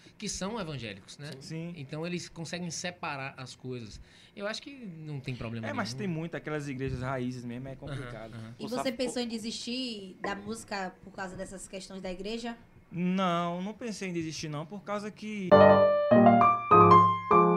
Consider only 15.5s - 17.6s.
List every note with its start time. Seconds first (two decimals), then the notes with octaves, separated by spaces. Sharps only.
15.51 G2 D3 G3 D5
15.60 D#5
15.69 D5
16.11 A#2 G3 D#5
16.26 F5
16.41 D6
16.71 G#2 F3 G#3 D#6
16.81 D6
16.91 C6
17.30 F3 G#3 D6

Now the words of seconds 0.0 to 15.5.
que são evangélicos, né? Sim. Então eles conseguem separar as coisas. Eu acho que não tem problema É, mas tem nenhum. muito aquelas igrejas raízes mesmo, é complicado. E você pensou em desistir da música por causa dessas questões da igreja? Não, não pensei em desistir não, por causa que...